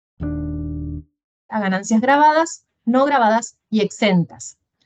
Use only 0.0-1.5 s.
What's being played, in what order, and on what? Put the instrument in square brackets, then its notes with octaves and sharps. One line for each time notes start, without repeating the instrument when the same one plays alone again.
[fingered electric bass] D#1 D#2 E3 D4